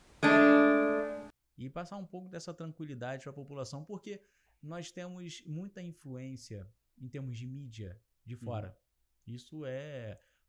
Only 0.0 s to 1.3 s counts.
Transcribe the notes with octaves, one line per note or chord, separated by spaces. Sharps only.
G#3 A3 D4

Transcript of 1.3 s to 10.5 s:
e passar um pouco dessa tranquilidade para a população, porque nós temos muita influência em termos de mídia de fora. Hum. Isso é.